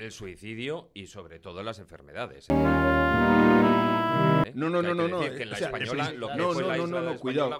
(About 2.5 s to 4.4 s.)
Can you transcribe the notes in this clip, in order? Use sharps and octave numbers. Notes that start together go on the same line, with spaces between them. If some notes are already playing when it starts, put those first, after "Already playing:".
Already playing: D#2 D#3 G3 A#3 C#4
F4
A#2 G3 B3 D#4
E4
C3 D#3 G3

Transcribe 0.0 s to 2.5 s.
el suicidio y sobre todo las enfermedades.